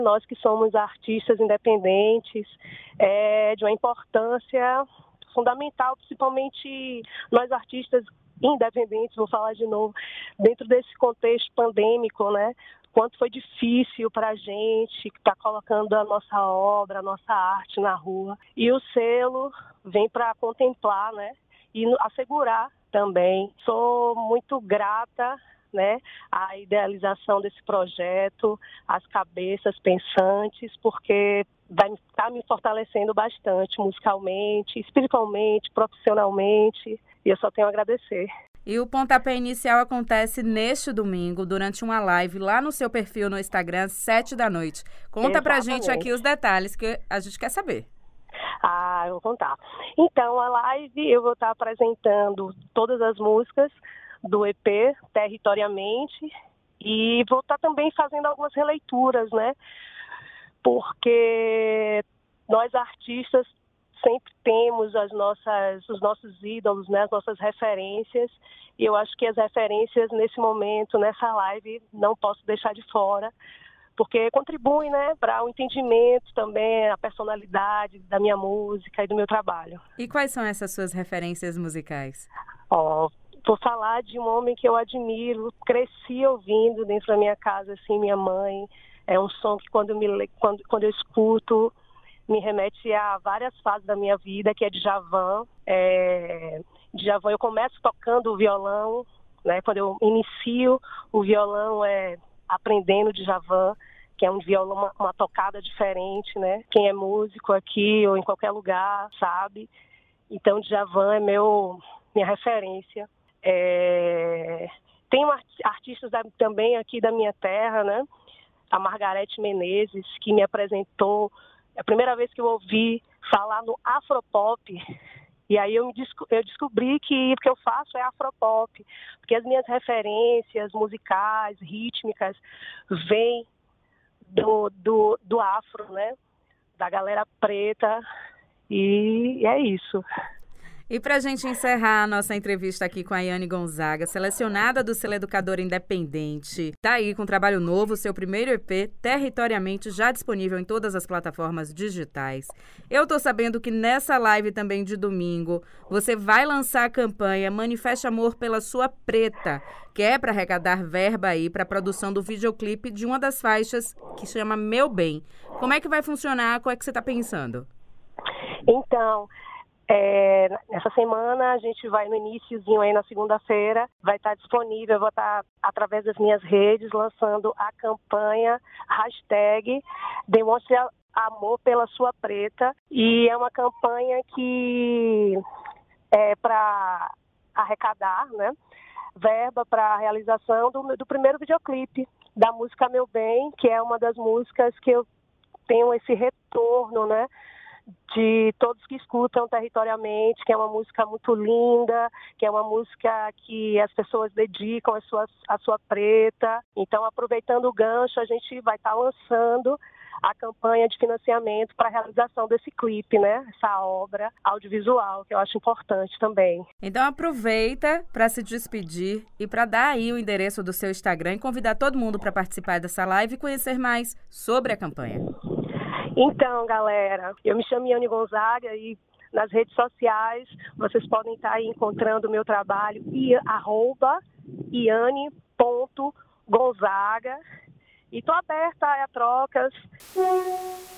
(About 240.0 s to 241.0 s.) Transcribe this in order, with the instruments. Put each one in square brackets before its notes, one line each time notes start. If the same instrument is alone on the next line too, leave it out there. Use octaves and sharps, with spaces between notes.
[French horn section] F#4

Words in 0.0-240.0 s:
Nós que somos artistas independentes, é de uma importância fundamental, principalmente nós artistas independentes, vou falar de novo, dentro desse contexto pandêmico, né? Quanto foi difícil para a gente estar tá colocando a nossa obra, a nossa arte na rua. E o selo vem para contemplar, né? E assegurar também. Sou muito grata né, a idealização desse projeto, as cabeças pensantes, porque vai estar tá me fortalecendo bastante musicalmente, espiritualmente, profissionalmente, e eu só tenho a agradecer. E o pontapé inicial acontece neste domingo, durante uma live lá no seu perfil no Instagram, sete da noite. Conta Exatamente. pra gente aqui os detalhes que a gente quer saber. Ah, eu vou contar. Então, a live eu vou estar apresentando todas as músicas do EP Territoriamente e vou estar também fazendo algumas releituras, né? Porque nós artistas sempre temos as nossas, os nossos ídolos, né, as nossas referências, e eu acho que as referências nesse momento, nessa live, não posso deixar de fora, porque contribuem né, para o entendimento também, a personalidade da minha música e do meu trabalho. E quais são essas suas referências musicais? Ó, vou falar de um homem que eu admiro, cresci ouvindo dentro da minha casa, assim, minha mãe. É um som que quando, me, quando, quando eu escuto, me remete a várias fases da minha vida, que é de Javan. É, de Javan eu começo tocando o violão, né? Quando eu inicio o violão é aprendendo de Javan, que é um violão, uma, uma tocada diferente, né? Quem é músico aqui ou em qualquer lugar sabe. Então, Djavan é meu, minha referência. É... Tem artistas também aqui da minha terra, né? A Margarete Menezes, que me apresentou. É a primeira vez que eu ouvi falar no Afropop. E aí eu, me eu descobri que o que eu faço é Afropop. Porque as minhas referências musicais, rítmicas, vêm do, do, do afro, né? Da galera preta. E é isso. E para a gente encerrar a nossa entrevista aqui com a Yane Gonzaga, selecionada do Selo Educador Independente, tá aí com um trabalho novo, seu primeiro EP, territoriamente já disponível em todas as plataformas digitais. Eu tô sabendo que nessa live também de domingo, você vai lançar a campanha Manifeste Amor pela Sua Preta, que é para arrecadar verba aí para a produção do videoclipe de uma das faixas que chama Meu Bem. Como é que vai funcionar? Qual é que você está pensando? Então, é, nessa semana a gente vai no iníciozinho aí na segunda-feira, vai estar disponível, eu vou estar através das minhas redes lançando a campanha hashtag Demonstre Amor pela Sua Preta e é uma campanha que é para arrecadar, né? Verba para a realização do, do primeiro videoclipe da música Meu Bem, que é uma das músicas que eu tenho esse retorno, né? De todos que escutam territorialmente, que é uma música muito linda, que é uma música que as pessoas dedicam a sua, sua preta. Então, aproveitando o gancho, a gente vai estar tá lançando a campanha de financiamento para a realização desse clipe, né? Essa obra audiovisual, que eu acho importante também. Então aproveita para se despedir e para dar aí o endereço do seu Instagram e convidar todo mundo para participar dessa live e conhecer mais sobre a campanha. Então, galera, eu me chamo Iane Gonzaga e nas redes sociais vocês podem estar aí encontrando o meu trabalho e arroba iane.gonzaga e estou aberta a trocas,